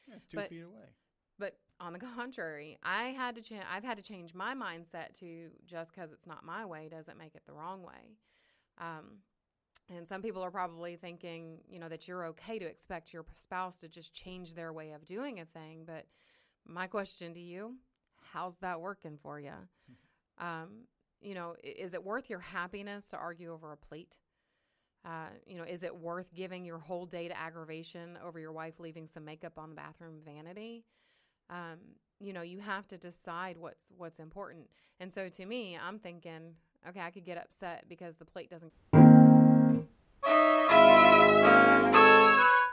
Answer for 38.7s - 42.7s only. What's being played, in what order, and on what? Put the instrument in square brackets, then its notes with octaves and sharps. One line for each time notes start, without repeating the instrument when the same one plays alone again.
[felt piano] D#3 A#3 C4
[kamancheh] D#4 E5 [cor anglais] C#5
[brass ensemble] G#1 G#3 [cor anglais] E4 [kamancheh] F4 [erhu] E5
[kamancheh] A#3 [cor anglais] C#4
[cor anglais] A4 [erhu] C#5 [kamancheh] E6
[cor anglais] B4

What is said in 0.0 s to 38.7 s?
Yeah, it's two but, feet away. But on the contrary, I had to change. I've had to change my mindset to just because it's not my way doesn't make it the wrong way. Um, and some people are probably thinking, you know, that you're okay to expect your spouse to just change their way of doing a thing. But my question to you, how's that working for you? Um, you know, is it worth your happiness to argue over a plate? Uh, you know, is it worth giving your whole day to aggravation over your wife leaving some makeup on the bathroom vanity? Um, you know, you have to decide what's what's important. And so to me, I'm thinking, okay, I could get upset because the plate doesn't